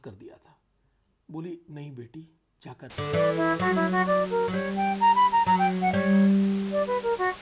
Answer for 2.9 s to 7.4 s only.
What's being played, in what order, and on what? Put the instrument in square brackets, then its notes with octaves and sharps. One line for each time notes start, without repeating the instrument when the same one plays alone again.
[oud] D3
[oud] E3 [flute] D5
[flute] E4
[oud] F#3 [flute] F#4
[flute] E4
F#4
D5
A#4
[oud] F#3
[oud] G3 [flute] C#5
[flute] G5
A#5
B5
A#5
[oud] F#3 [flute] A#5
[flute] G5
F#5
[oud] G3 [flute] C#5
[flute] D5
B4
A#4
F#4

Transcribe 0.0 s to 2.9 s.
कर दिया था। बोली, नहीं बेटी, जाकर